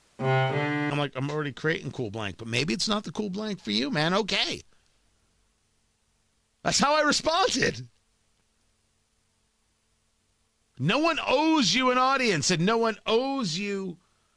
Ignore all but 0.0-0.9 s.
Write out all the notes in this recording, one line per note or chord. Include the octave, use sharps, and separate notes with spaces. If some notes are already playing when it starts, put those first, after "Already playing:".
C3
D3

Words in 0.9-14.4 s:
I'm like, I'm already creating cool blank, but maybe it's not the cool blank for you, man. Okay. That's how I responded. No one owes you an audience, and no one owes you